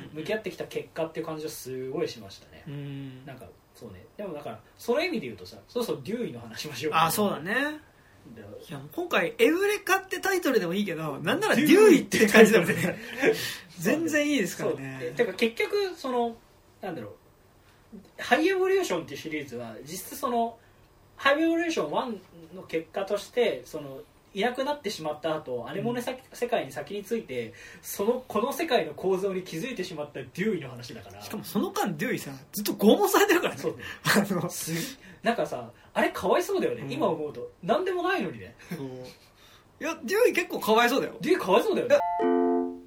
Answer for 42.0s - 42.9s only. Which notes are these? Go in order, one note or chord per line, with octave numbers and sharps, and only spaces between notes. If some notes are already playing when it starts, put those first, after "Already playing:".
Already playing: F5 A5
C4 F4 A4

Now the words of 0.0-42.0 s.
向き合ってきた結果っていう感じはすごいしましたね。うん。うんなんかそうね。でもだからその意味で言うとさそうそうデューイの話もしようあそうだね。だいや今回「エウレカ」ってタイトルでもいいけどなんなら「デューイ」って感じでもね。全然いいですからね。でてか結局そのなんだろう。ハイエボリューションっていうシリーズは実質その ハイエボリューション1の結果としてその いなくなってしまった後アネモネさ、世界に先についてそのこの世界の構造に気づいてしまったデューイの話だから。しかもその間デューイさずっと拷問されてるからね。そう。ねあのすなんかさあれかわいそうだよね、うん。今思うと。何でもないのにね。いやデューイ結構かわいそうだよ。デューイかわいそうだよね。